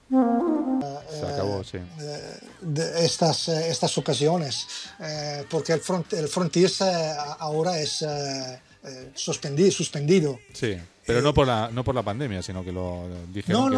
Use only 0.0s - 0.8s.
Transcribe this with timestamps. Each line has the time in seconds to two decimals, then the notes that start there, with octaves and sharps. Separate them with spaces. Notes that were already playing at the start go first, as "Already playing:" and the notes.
0.10 C4
0.22 A#3
0.41 F4
0.48 D#4
0.56 D4
0.63 C4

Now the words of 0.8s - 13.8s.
Se acabó, sí. eh, de estas, eh, estas ocasiones, eh, porque el, front, el Frontiers eh, ahora es eh, eh, suspendido, suspendido. Sí, pero no por la no por la pandemia, sino que lo dijeron No, que, no,